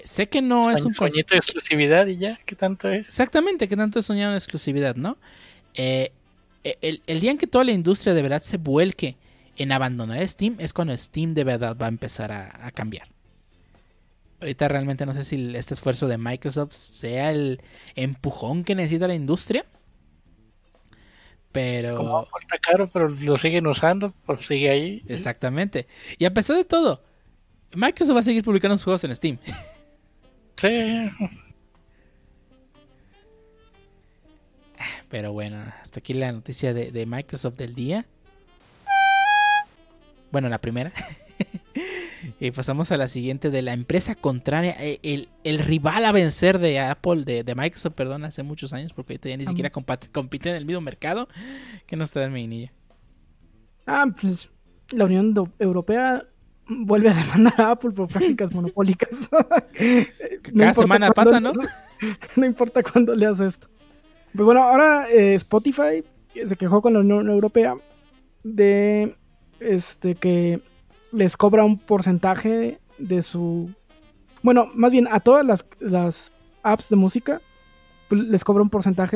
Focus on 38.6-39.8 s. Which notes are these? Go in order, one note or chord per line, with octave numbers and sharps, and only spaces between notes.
G5
G#5